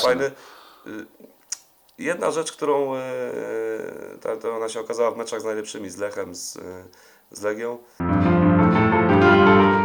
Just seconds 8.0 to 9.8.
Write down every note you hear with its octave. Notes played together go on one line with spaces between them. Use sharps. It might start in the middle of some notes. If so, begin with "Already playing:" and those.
Already playing: F2 F4
G2
F3
G2
A2 A4
A2 A4
F3 A4
G2 G4
F4
G3
F4
G2 A4
A#4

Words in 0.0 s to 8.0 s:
fajny. Jedna rzecz, którą e, ta, to ona się okazała w meczach z najlepszymi, z Lechem, z, z Legią,